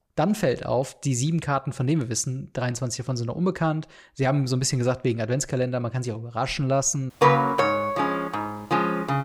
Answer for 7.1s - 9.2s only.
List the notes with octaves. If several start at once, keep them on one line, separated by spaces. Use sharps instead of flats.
C#3 F#3 A#3 C#4 B4
G#2 C#5
F3 G#3 C#4
G#2
F3 G#3 C#4
C#3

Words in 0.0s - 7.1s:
dann fällt auf, die sieben Karten, von denen wir wissen, 23 davon sind noch unbekannt. Sie haben so ein bisschen gesagt, wegen Adventskalender, man kann sich auch überraschen lassen.